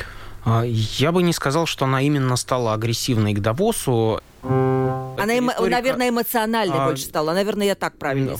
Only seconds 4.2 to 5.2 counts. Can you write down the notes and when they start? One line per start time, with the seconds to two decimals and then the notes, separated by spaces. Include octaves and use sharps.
4.45 C3